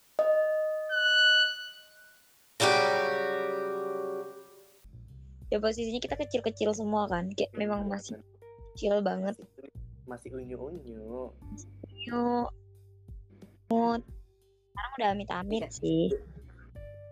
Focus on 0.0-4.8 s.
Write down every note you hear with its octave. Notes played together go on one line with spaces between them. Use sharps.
D#5
F#6
C#3 F#3 G3 F#4 G4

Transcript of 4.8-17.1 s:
Ya posisinya kita kecil-kecil semua kan. Kayak memang masih kecil banget. masih, masih unyu. Mood. Sekarang udah amit-amit sih.